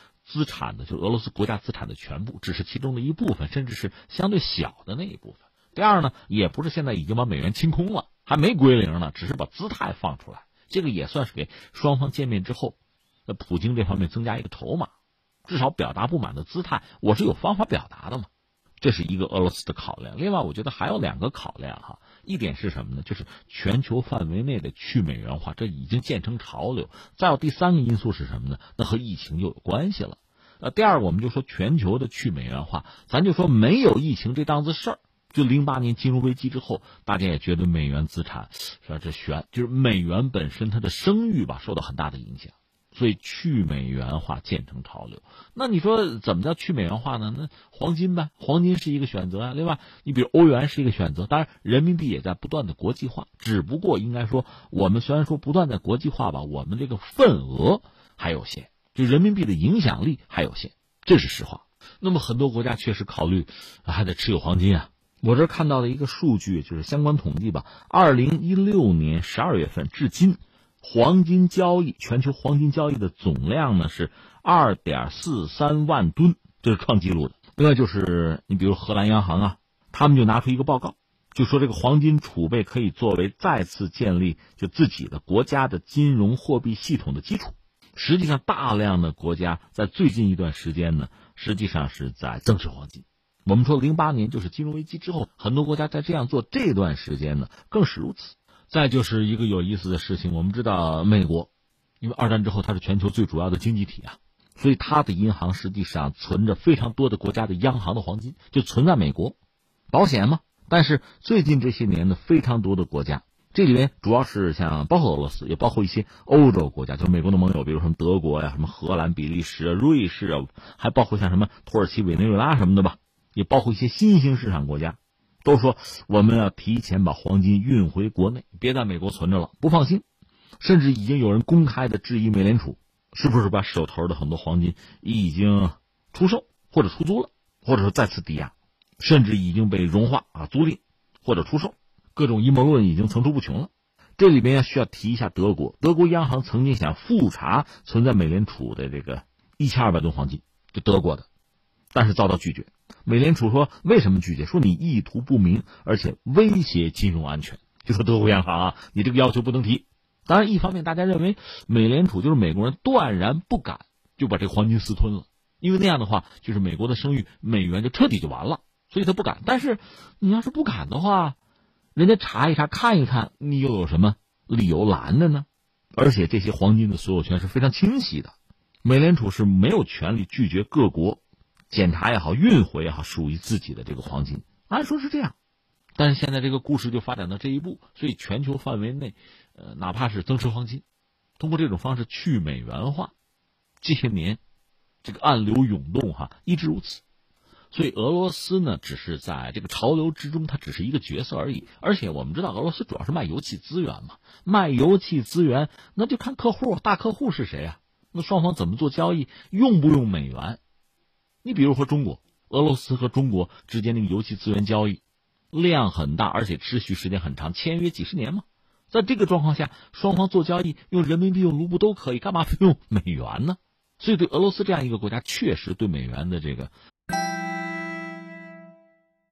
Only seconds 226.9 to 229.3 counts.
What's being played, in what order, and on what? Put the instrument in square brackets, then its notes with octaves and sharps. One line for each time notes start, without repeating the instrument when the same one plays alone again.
[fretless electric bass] F3 G3 [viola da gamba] E4 [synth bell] G5 G6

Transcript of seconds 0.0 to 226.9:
资产的，就俄罗斯国家资产的全部，只是其中的一部分，甚至是相对小的那一部分。第二呢，也不是现在已经把美元清空了，还没归零呢，只是把姿态放出来。这个也算是给双方见面之后，那普京这方面增加一个筹码，至少表达不满的姿态，我是有方法表达的嘛。这是一个俄罗斯的考量。另外，我觉得还有两个考量哈，一点是什么呢？就是全球范围内的去美元化，这已经建成潮流。再有第三个因素是什么呢？那和疫情就有关系了。呃，第二，我们就说全球的去美元化，咱就说没有疫情这档子事儿。就零八年金融危机之后，大家也觉得美元资产是吧？这悬，就是美元本身它的声誉吧受到很大的影响。所以去美元化渐成潮流。那你说怎么叫去美元化呢？那黄金呗，黄金是一个选择啊。另外，你比如欧元是一个选择，当然人民币也在不断的国际化。只不过应该说，我们虽然说不断在国际化吧，我们这个份额还有限，就人民币的影响力还有限，这是实话。那么很多国家确实考虑还得持有黄金啊。我这看到的一个数据就是相关统计吧，二零一六年十二月份至今。黄金交易，全球黄金交易的总量呢是二点四三万吨，这是创纪录的。另外就是你比如荷兰央行啊，他们就拿出一个报告，就说这个黄金储备可以作为再次建立就自己的国家的金融货币系统的基础。实际上，大量的国家在最近一段时间呢，实际上是在增持黄金。我们说零八年就是金融危机之后，很多国家在这样做，这段时间呢更是如此。再就是一个有意思的事情，我们知道美国，因为二战之后它是全球最主要的经济体啊，所以它的银行实际上存着非常多的国家的央行的黄金，就存在美国，保险嘛。但是最近这些年呢，非常多的国家，这里面主要是像包括俄罗斯，也包括一些欧洲国家，就美国的盟友，比如说德国呀、什么荷兰、比利时、啊瑞士啊，还包括像什么土耳其、委内瑞拉什么的吧，也包括一些新兴市场国家。都说我们要提前把黄金运回国内，别在美国存着了，不放心。甚至已经有人公开的质疑美联储是不是把手头的很多黄金已经出售或者出租了，或者说再次抵押，甚至已经被融化啊租赁或者出售，各种阴谋论已经层出不穷了。这里边要需要提一下德国，德国央行曾经想复查存在美联储的这个一千二百吨黄金，就德国的，但是遭到拒绝。美联储说：“为什么拒绝？说你意图不明，而且威胁金融安全。”就说德国央行啊，你这个要求不能提。当然，一方面大家认为美联储就是美国人断然不敢就把这个黄金私吞了，因为那样的话就是美国的声誉，美元就彻底就完了，所以他不敢。但是你要是不敢的话，人家查一查看一看，你又有什么理由拦的呢？而且这些黄金的所有权是非常清晰的，美联储是没有权利拒绝各国。检查也好，运回也好，属于自己的这个黄金，按说是这样，但是现在这个故事就发展到这一步，所以全球范围内，呃，哪怕是增持黄金，通过这种方式去美元化，这些年，这个暗流涌动哈，一直如此，所以俄罗斯呢，只是在这个潮流之中，它只是一个角色而已。而且我们知道，俄罗斯主要是卖油气资源嘛，卖油气资源，那就看客户，大客户是谁啊？那双方怎么做交易，用不用美元？你比如说中国、俄罗斯和中国之间那个油气资源交易量很大，而且持续时间很长，签约几十年嘛。在这个状况下，双方做交易用人民币、用卢布都可以，干嘛非用美元呢？所以，对俄罗斯这样一个国家，确实对美元的这个